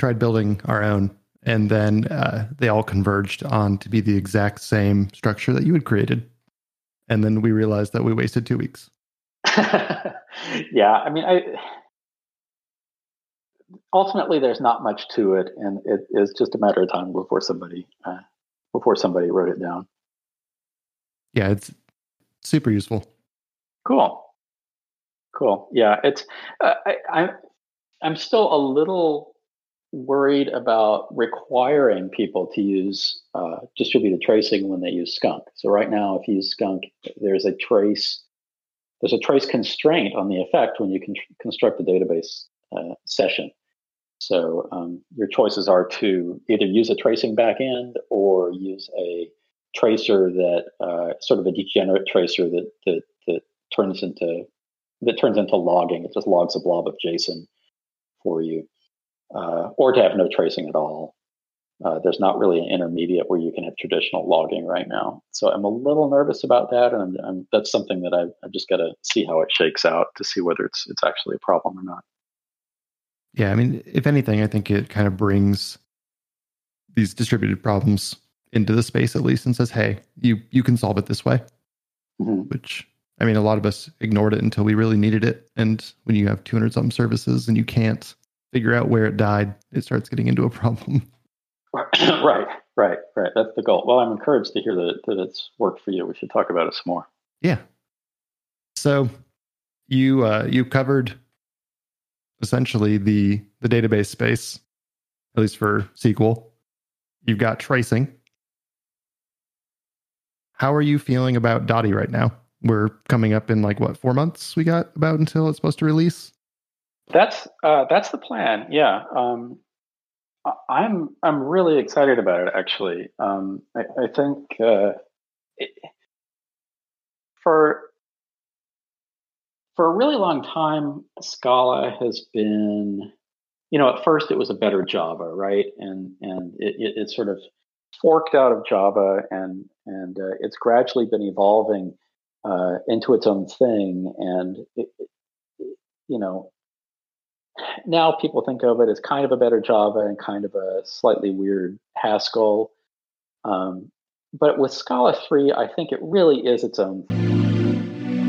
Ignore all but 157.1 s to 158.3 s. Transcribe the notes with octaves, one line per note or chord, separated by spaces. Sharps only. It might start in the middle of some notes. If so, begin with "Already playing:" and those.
Already playing: A2 F3 B3 D4 F4
B2 F#3 B3 D4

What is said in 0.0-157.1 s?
tried building our own, and then uh, they all converged on to be the exact same structure that you had created, and then we realized that we wasted two weeks. yeah, I mean, I ultimately there's not much to it, and it is just a matter of time before somebody uh, before somebody wrote it down. Yeah, it's super useful. Cool. Cool. Yeah, it's uh, I, I'm I'm still a little worried about requiring people to use uh, distributed tracing when they use Skunk. So right now, if you use Skunk, there's a trace there's a trace constraint on the effect when you can construct a database uh, session. So um, your choices are to either use a tracing backend or use a tracer that uh, sort of a degenerate tracer that, that that turns into that turns into logging. It just logs a blob of JSON for you, uh, or to have no tracing at all. Uh, there's not really an intermediate where you can have traditional logging right now. So I'm a little nervous about that, and I'm, I'm, that's something that I've, I've just got to see how it shakes out to see whether it's it's actually a problem or not. Yeah, I mean, if anything, I think it kind of brings these distributed problems into the space at least and says, "Hey, you you can solve it this way." Mm-hmm. Which I mean, a lot of us ignored it until we really needed it. And when you have 200 something services and you can't figure out where it died, it starts getting into a problem. right, right, right. That's the goal. Well, I'm encouraged to hear that, that it's worked for you. We should talk about it some more. Yeah. So you uh, you covered essentially the the database space, at least for SQL. You've got tracing. How are you feeling about Dotty right now? We're coming up in like what four months we got about until it's supposed to release. That's uh, that's the plan. Yeah, um, I'm I'm really excited about it. Actually, um, I, I, think uh, it, for for a really long time, Scala has been, you know, at first it was a better Java, right? And and it, it, it sort of forked out of Java, and and uh, it's gradually been evolving uh, into its own thing. And it, you know, now people think of it as kind of a better Java and kind of a slightly weird Haskell. Um, but with Scala 3, I think it really is its own